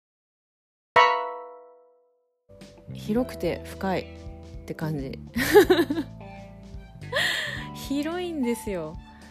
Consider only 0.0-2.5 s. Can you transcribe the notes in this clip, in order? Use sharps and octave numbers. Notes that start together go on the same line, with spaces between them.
B4 E5 F5 A#5 B5 C#6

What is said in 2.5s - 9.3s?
広くて深いって感じ。広いんですよ。